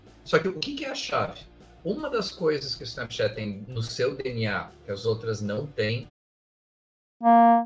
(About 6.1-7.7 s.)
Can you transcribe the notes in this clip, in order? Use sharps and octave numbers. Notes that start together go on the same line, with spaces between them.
A#3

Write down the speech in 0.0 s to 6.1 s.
Só que o que, que é a chave? Uma das coisas que o Snapchat tem no seu DNA, que as outras não têm,